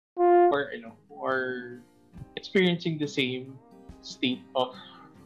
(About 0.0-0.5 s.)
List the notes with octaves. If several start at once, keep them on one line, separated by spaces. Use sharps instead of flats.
F4